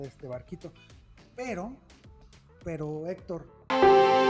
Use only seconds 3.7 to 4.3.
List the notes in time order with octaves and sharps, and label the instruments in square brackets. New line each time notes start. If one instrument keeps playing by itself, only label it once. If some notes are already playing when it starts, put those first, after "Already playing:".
Already playing: [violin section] C4 A4 C5
[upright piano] G4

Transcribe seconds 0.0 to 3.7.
de este barquito. Pero, pero Héctor,